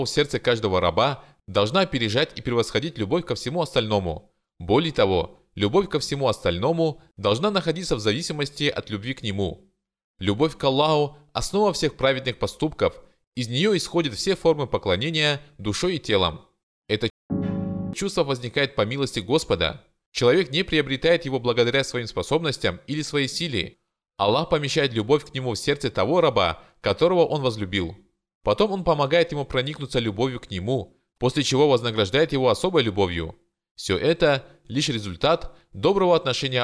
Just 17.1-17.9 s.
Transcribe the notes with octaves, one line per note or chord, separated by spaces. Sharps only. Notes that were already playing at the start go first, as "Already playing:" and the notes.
G#1 F#2 D#3 G#3 C#4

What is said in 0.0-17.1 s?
в сердце каждого раба должна опережать и превосходить любовь ко всему остальному. Более того, любовь ко всему остальному должна находиться в зависимости от любви к Нему. Любовь к Аллаху– основа всех праведных поступков, из нее исходят все формы поклонения душой и телом. Это